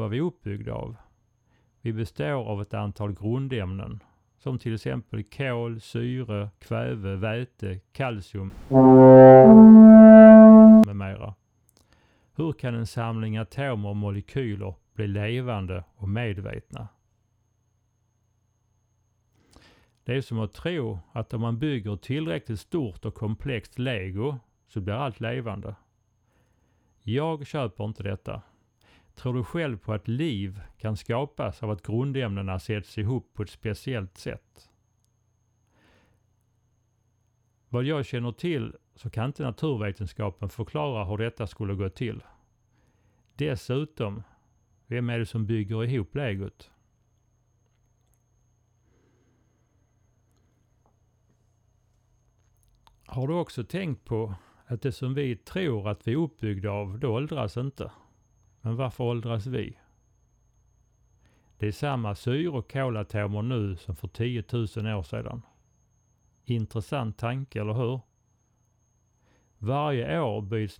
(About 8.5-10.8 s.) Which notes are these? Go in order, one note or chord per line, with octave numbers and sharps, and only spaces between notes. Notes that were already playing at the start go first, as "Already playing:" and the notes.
C3
A3